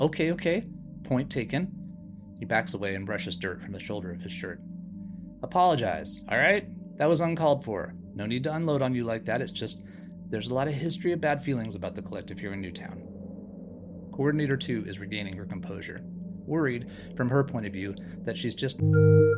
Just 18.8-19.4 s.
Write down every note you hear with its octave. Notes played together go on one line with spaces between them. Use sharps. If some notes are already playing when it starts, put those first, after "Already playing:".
Already playing: G#2 D#3
A#4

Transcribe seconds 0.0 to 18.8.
Okay, okay. Point taken. He backs away and brushes dirt from the shoulder of his shirt. Apologize, all right? That was uncalled for. No need to unload on you like that. It's just there's a lot of history of bad feelings about the collective here in Newtown. Coordinator 2 is regaining her composure, worried, from her point of view, that she's just